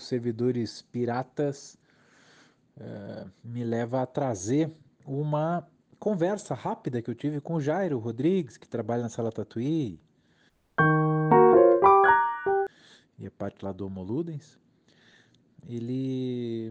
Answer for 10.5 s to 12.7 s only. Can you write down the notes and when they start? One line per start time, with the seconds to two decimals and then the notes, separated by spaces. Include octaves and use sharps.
10.78 D#3 C#6 G6
11.31 A#3 F#4 A#5
11.53 F4 A#4 C5 C#5
11.82 G4 B5 D6
12.04 A#5 D6 F#6 G#6
12.46 G4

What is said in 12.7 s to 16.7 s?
e é parte lá do Homo Ludens. Ele